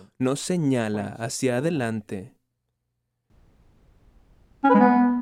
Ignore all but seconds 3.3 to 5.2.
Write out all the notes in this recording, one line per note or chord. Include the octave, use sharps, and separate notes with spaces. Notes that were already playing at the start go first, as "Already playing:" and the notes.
C#4
B4
G#3
B3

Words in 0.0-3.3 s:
nos señala hacia adelante